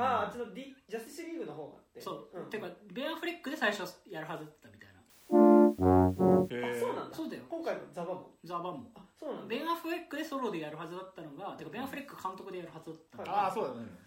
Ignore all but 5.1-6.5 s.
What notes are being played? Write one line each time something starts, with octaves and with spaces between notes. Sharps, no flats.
A3 D4 F4
F#2
D2 G2 A#2 C#3 F#3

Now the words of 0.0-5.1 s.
あああっちの、D、ジャスティスリーグの方があって。そう、ん。てかベン・アフレックで最初やるはずだったみたいな。